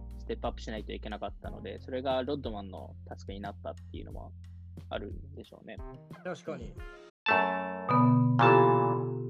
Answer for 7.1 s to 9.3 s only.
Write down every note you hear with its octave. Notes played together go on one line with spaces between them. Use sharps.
F#2 A3 A5
B2 D3 B3
A#2 E3 F4 G4 A4 A5